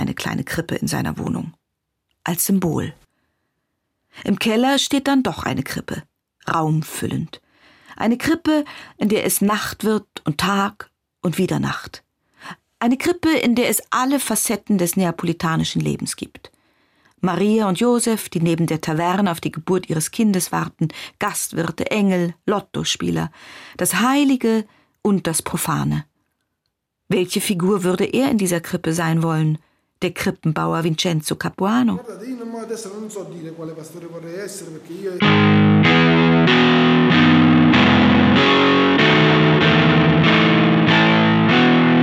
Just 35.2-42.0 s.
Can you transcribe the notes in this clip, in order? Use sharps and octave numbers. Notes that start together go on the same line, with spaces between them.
G#2 D#3 G#3
E3 B3 E4 G#4
E3 B3 F#4
E3 B3 D#4
F#2 C#3 G#3 B3 E4
F#3 C#4 G#4
D#3 A3 D#4 F#4 A4
E2 D#3 A3
E3 A3 D#4
A2 E3 A3 E4 A4
E3 B3 F#4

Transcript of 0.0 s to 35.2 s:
eine kleine Krippe in seiner Wohnung. Als Symbol. Im Keller steht dann doch eine Krippe, raumfüllend. Eine Krippe, in der es Nacht wird und Tag und wieder Nacht. Eine Krippe, in der es alle Facetten des neapolitanischen Lebens gibt. Maria und Josef, die neben der Taverne auf die Geburt ihres Kindes warten, Gastwirte, Engel, Lottospieler, das Heilige und das Profane. Welche Figur würde er in dieser Krippe sein wollen? Der Krippenbauer Vincenzo Capuano?